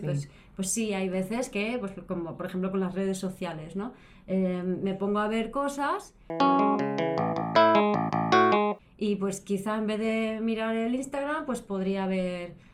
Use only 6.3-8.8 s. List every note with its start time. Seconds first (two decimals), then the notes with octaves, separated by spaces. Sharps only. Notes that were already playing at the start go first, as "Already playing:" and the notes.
Already playing: E3
6.40 F#2 C#4
6.59 G#3
6.79 C#3
6.98 E3
7.18 A1
7.36 A1
7.55 A2 E4
7.75 G#3
7.94 A1
8.13 A1
8.32 A2 F#4
8.52 G#3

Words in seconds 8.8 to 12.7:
y pues quizá en vez de mirar el Instagram, pues podría ver